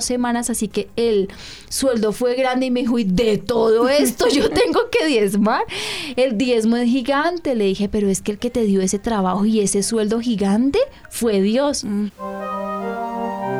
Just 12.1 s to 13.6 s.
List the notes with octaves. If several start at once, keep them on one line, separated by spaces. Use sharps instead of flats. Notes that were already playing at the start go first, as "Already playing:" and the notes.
G3 C5
D#5
G3
D#5
A#3 F5
A#5
G3
A#5
C3 G5